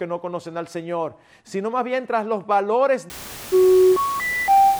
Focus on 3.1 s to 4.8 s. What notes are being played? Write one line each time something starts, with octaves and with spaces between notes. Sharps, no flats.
F#4
C#6
B6
G5